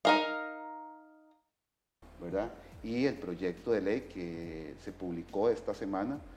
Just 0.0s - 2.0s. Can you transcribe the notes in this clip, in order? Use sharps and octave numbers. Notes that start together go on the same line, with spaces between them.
D#4 A#4 F5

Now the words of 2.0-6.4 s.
¿verdad? Y el proyecto de ley que se publicó esta semana